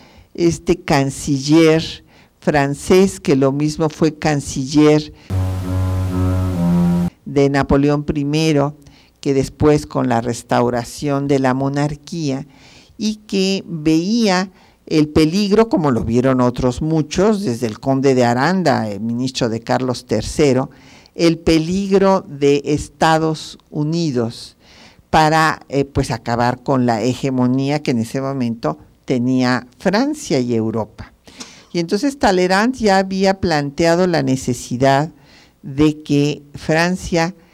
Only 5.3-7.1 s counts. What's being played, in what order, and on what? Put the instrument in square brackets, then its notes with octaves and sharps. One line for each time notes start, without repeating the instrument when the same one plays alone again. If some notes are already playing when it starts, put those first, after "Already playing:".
Already playing: [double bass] F#2
F#2
F#2
F2